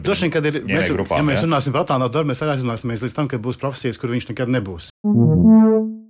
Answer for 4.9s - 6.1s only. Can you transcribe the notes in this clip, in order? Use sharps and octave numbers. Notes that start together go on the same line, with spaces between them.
G#3
A#2
D#3
F2
A3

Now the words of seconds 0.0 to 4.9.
Droši vien, kad ir, mēs, grupām, ja mēs runāsim par tādu darbu, mēs arī aizsināsimies līdz tam, ka būs profesijas, kur viņš nekad nebūs.